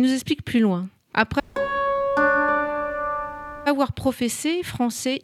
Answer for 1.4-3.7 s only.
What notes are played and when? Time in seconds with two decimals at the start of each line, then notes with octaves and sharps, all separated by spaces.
1.56 C#5
2.17 D4
2.48 D5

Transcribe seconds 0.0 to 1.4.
nous explique plus loin. Après